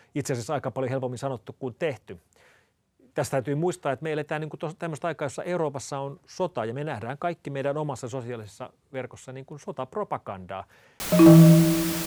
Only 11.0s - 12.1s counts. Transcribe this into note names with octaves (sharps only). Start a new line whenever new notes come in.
F3
E4
E3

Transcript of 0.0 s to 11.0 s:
itse asiassa aika paljon helpommin sanottu kuin tehty. Tästä täytyy muistaa, että me eletään niin kuin tämmöistä aikaa, jossa Euroopassa on sota ja me nähdään kaikki meidän omassa sosiaalisessa verkossa niin kuin sotapropagandaa.